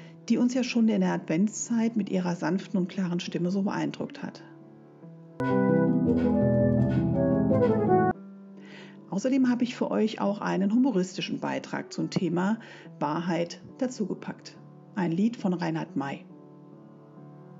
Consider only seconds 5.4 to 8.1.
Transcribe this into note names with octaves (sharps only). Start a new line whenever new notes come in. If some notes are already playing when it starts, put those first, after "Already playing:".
Already playing: C3 B4
G3
E3
B3
E2 A#4
C5
G#3 B4
D5
B2
E2
C2
E3
C3 C#5
G#3
A2 C5
B4
A3 A4
G#4
E3 F#4